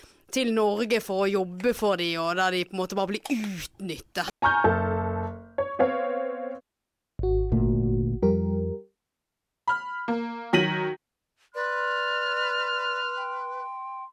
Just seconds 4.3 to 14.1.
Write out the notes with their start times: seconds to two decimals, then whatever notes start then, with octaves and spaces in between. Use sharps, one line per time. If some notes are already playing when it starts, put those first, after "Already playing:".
4.42 G#5 A#5 C#6 F6 G6
4.64 F#1 A4 A5
5.58 C#5
5.79 B3 C4 C#5 F5
7.19 G#1 F#4
7.52 D2 A#2 A3
8.23 F2 G3 G4 A#4
9.67 B5 F6
10.08 A#3
10.53 D#3 F#3 A#6 B6 D#7 F#7
11.55 B4 D5 C6 F6
13.17 G5